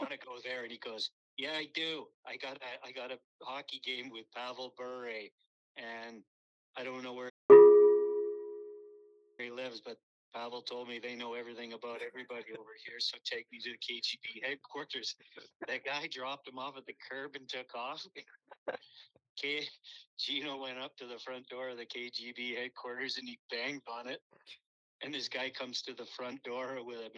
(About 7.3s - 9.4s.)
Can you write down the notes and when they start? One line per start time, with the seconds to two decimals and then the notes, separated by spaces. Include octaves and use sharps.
7.50 F4 G#4